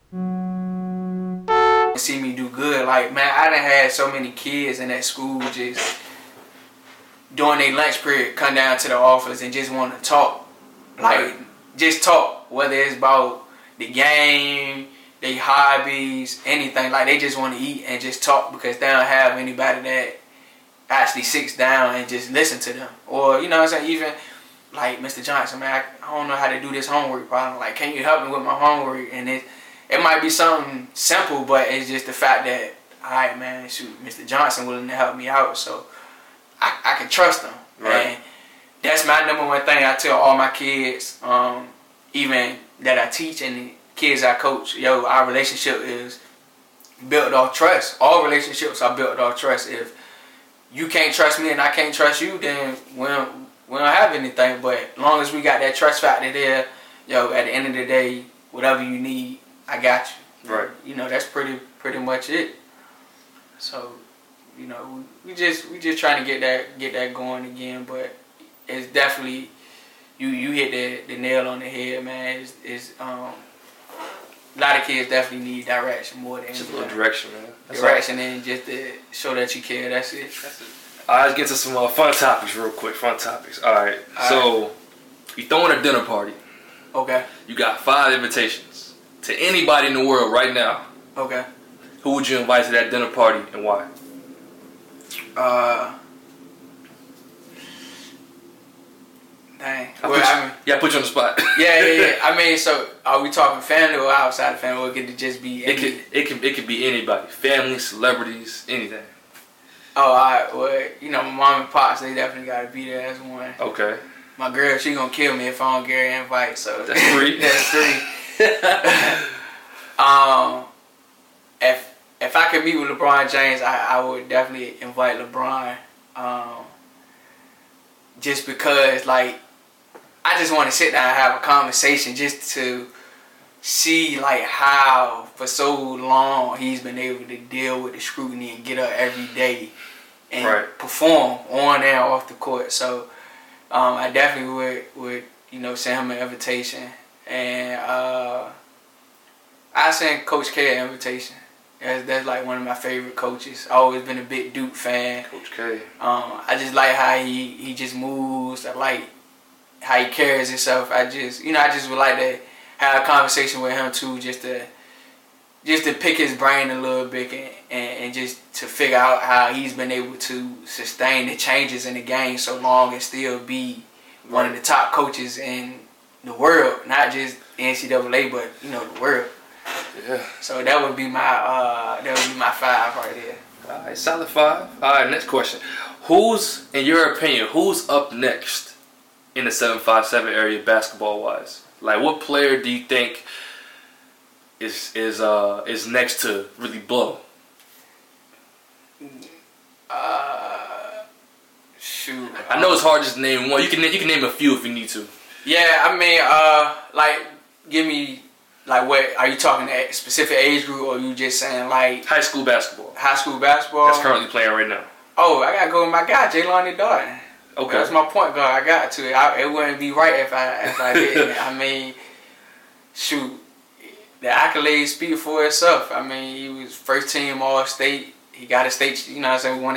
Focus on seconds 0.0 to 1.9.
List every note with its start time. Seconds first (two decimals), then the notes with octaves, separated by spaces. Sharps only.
0.12 F#3
1.49 F#4 A4